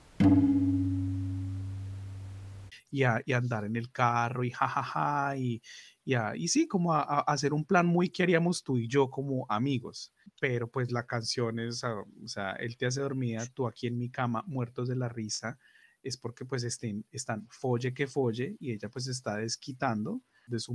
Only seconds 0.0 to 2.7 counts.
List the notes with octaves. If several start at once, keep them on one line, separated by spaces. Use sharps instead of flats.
G2 C#4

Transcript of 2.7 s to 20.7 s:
y a, y andar en el carro y jajaja y, y, y sí, como a, hacer un plan muy que haríamos tú y yo como amigos, pero pues la canción es, o sea, él te hace dormida, tú aquí en mi cama muertos de la risa, es porque pues estén, están folle que folle y ella pues está desquitando de su